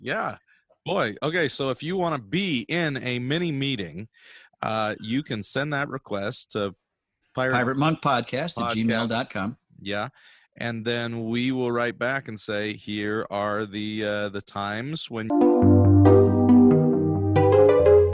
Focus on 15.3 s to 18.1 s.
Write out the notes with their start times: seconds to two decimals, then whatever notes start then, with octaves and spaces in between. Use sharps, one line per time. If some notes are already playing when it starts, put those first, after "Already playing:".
Already playing: D4 F4
15.41 B3
15.62 G2
15.85 G2
16.05 B3 D#4 G4
16.27 G2
16.49 B3
16.71 D#3
16.93 G2
17.15 G2
17.36 D3 G4 B4
17.52 G#4 C5
17.58 D3
17.69 B4 D5
17.79 F2
17.86 G#4 C5